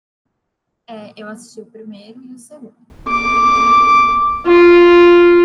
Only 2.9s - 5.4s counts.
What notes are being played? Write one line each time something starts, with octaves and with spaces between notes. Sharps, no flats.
D6
F4